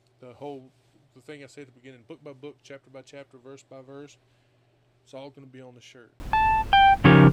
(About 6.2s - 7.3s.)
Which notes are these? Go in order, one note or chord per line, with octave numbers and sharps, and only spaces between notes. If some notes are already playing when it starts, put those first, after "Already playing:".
A5
G5
C#3 F3 C#4 D#4 G4 A#4